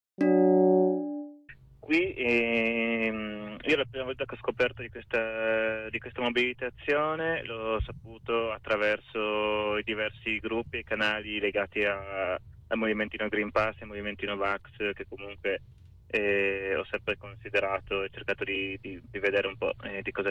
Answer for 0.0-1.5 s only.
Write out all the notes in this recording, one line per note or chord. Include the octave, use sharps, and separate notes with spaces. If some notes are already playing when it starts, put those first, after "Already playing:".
F#3 D4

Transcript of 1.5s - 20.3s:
Qui ehm, io la prima volta che ho scoperto di questa, di questa mobilitazione l'ho saputo attraverso i diversi gruppi e canali legati a, al Movimentino Green Pass e al Movimentino Vax che comunque eh, ho sempre considerato e cercato di, di, di vedere un po' eh, di cosa